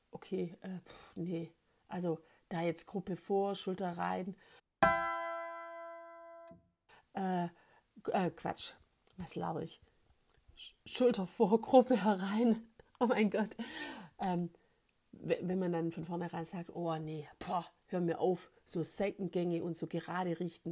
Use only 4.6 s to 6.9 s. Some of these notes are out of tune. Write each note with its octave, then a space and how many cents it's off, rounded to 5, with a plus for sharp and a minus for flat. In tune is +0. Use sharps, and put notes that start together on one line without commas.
E4 +30 G5 +0